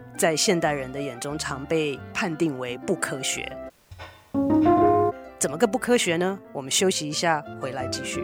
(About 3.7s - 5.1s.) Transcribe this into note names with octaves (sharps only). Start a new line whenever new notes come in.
C#4
D#4
F4
F4
G#4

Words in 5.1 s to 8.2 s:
怎么个不科学呢？我们休息一下，回来继续。